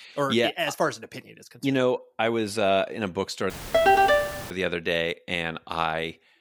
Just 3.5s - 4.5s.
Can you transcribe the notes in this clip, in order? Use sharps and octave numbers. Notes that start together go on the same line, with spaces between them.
E5
G4
G4
D5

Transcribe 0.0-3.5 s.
or yeah. as far as an opinion is concerned you know i was uh, in a bookstore